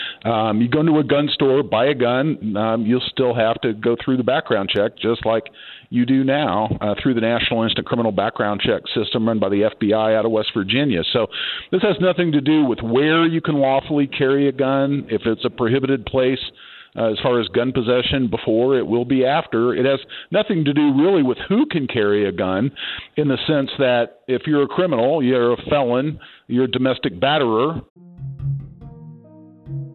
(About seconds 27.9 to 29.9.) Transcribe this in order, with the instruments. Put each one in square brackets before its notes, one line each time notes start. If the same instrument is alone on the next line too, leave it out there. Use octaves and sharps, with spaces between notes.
[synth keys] F3
[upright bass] C3
[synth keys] A2 [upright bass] C#3
[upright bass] D#3
[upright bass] D#3 [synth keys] A#3
[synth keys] D#4
[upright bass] C#3 [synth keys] E3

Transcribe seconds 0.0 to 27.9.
Um, you go into a gun store, buy a gun, um, you'll still have to go through the background check, just like you do now uh, through the National Instant Criminal Background Check system run by the FBI out of West Virginia. So this has nothing to do with where you can lawfully carry a gun, if it's a prohibited place uh, as far as gun possession before, it will be after. It has nothing to do really with who can carry a gun, in the sense that if you're a criminal, you're a felon, you're a domestic batterer,